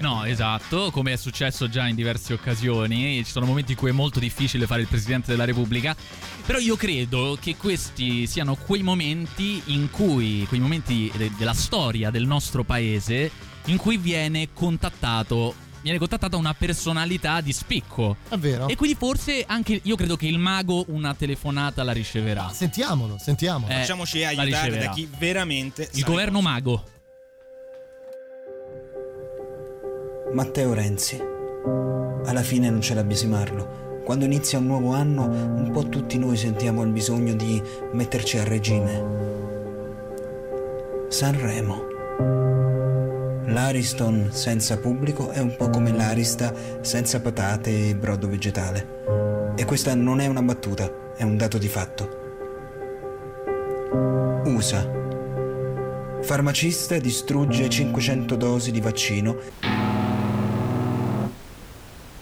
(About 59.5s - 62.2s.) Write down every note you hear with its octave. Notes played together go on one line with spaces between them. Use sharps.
G#2 B2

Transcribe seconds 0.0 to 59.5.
No, esatto, come è successo già in diverse occasioni, ci sono momenti in cui è molto difficile fare il Presidente della Repubblica, però io credo che questi siano quei momenti in cui, quei momenti de- della storia del nostro paese, in cui viene contattato viene contattata una personalità di spicco. È vero. E quindi forse anche io credo che il mago una telefonata la riceverà. Sentiamolo, sentiamolo. Eh, Facciamoci aiutare da chi veramente Il governo mago. Matteo Renzi. Alla fine non ce la biasimarlo. Quando inizia un nuovo anno, un po' tutti noi sentiamo il bisogno di metterci a regime. Sanremo. L'Ariston senza pubblico è un po' come l'Arista senza patate e brodo vegetale. E questa non è una battuta, è un dato di fatto. USA. Farmacista distrugge 500 dosi di vaccino